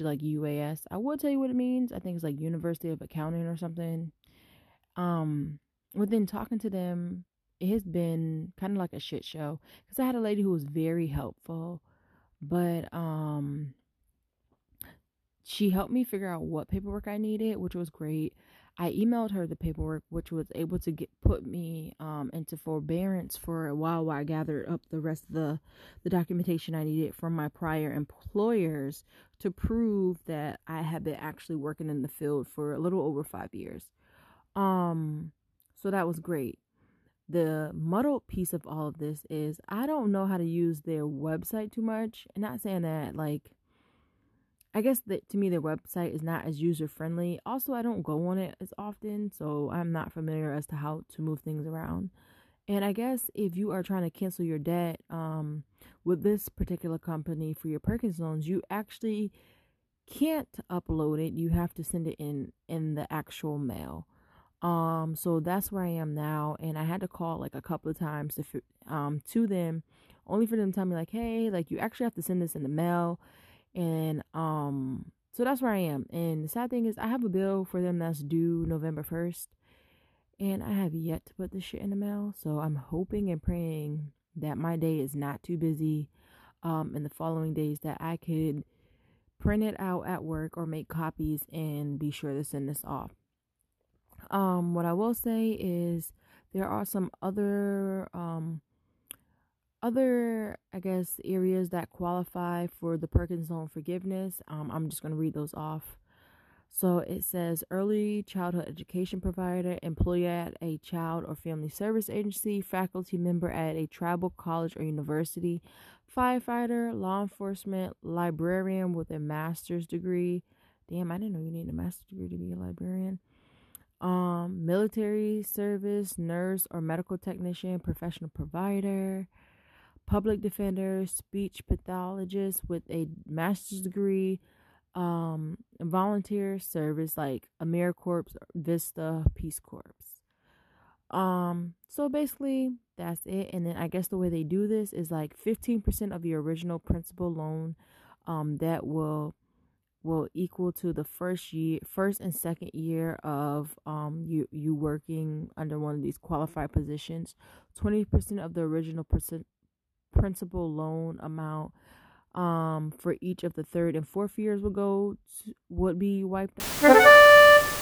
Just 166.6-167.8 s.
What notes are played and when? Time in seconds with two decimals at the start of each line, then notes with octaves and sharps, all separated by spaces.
166.83 D4
166.88 C4
166.94 A4
166.99 F#5
167.05 D5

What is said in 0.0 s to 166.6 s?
is like uas i will tell you what it means. I think it's like university of accounting or something. Um within talking to them it has been kind of like a shit show because i had a lady who was very helpful but um she helped me figure out what paperwork I needed, which was great. I emailed her the paperwork, which was able to get put me um, into forbearance for a while while I gathered up the rest of the the documentation I needed from my prior employers to prove that I had been actually working in the field for a little over five years. Um, so that was great. The muddled piece of all of this is I don't know how to use their website too much. And not saying that like I guess that to me their website is not as user friendly. Also, I don't go on it as often, so I'm not familiar as to how to move things around. And I guess if you are trying to cancel your debt um, with this particular company for your Perkins loans, you actually can't upload it. You have to send it in in the actual mail. Um, so that's where I am now, and I had to call like a couple of times to um to them, only for them to tell me like, hey, like you actually have to send this in the mail and um so that's where I am. And the sad thing is I have a bill for them that's due November 1st. And I have yet to put the shit in the mail. So I'm hoping and praying that my day is not too busy um in the following days that I could print it out at work or make copies and be sure to send this off. Um what I will say is there are some other um other, I guess, areas that qualify for the Perkins loan forgiveness. Um, I'm just going to read those off. So it says early childhood education provider, employee at a child or family service agency, faculty member at a tribal college or university, firefighter, law enforcement, librarian with a master's degree, Damn, I didn't know you need a master's degree to be a librarian. Um, military service, nurse or medical technician, professional provider, public defender, speech pathologist with a master's degree, um, volunteer service like AmeriCorps, Vista, Peace Corps. Um, so basically that's it. And then I guess the way they do this is like 15% of your original principal loan, um, that will will equal to the first year first and second year of um you you working under one of these qualified positions 20% of the original percent principal loan amount um for each of the third and fourth years would go to, would be wiped